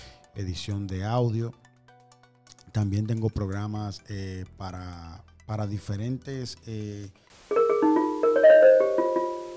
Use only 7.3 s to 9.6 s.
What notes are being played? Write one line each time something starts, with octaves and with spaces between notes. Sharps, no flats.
G#4
A#4
G#4
D#4
F4
A#4
C#5
D#5
C#5
C5
G4
F4
F4